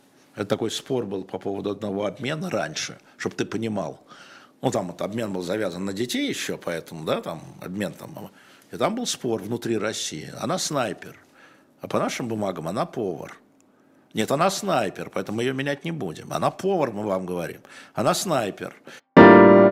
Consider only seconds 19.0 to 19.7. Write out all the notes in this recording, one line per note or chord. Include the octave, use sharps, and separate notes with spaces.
A2 G3 A#3 D4 F4 A#4 D5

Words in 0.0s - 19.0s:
это такой спор был по поводу одного обмена раньше, чтобы ты понимал. Ну, там вот обмен был завязан на детей еще, поэтому, да, там обмен там. И там был спор внутри России. Она снайпер– а по нашим бумагам она повар. Нет, она снайпер, поэтому мы ее менять не будем. Она повар, мы вам говорим. Она снайпер.